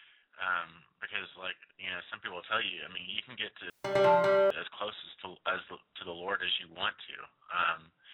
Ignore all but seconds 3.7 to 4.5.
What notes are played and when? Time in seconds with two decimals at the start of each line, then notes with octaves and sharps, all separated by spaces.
3.84 G3
3.95 G3
4.04 F3
4.24 G3